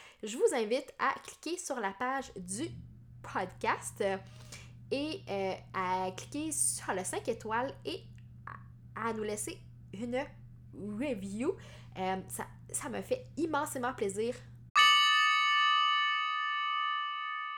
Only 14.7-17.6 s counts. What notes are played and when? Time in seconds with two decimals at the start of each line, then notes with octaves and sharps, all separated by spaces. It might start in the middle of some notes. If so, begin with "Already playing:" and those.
14.76 D6 D#6 A6 C#7 F#7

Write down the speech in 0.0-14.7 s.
je vous invite à cliquer sur la page du podcast et euh, à cliquer sur le 5 étoiles et à, nous laisser une review. Euh, ça, ça me fait immensément plaisir